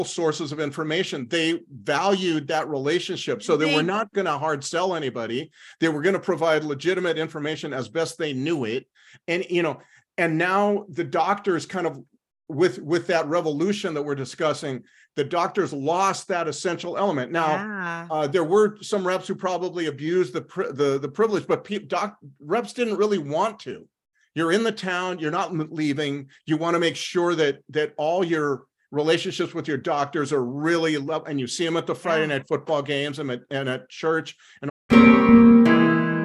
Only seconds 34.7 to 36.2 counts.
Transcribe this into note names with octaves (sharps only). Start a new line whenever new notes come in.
G3 A#3 C4 G4 A#4 C#5
A#3
E3 G#3 E4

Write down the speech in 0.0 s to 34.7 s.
sources of information. They valued that relationship. So they, they were not going to hard sell anybody. They were going to provide legitimate information as best they knew it. And, you know, and now the doctors kind of with with that revolution that we're discussing the doctors lost that essential element. Now yeah. uh, there were some reps who probably abused the the the privilege but pe- doc reps didn't really want to. You're in the town you're not leaving. You want to make sure that that all your relationships with your doctors are really love and you see them at the friday night football games and at, and at church and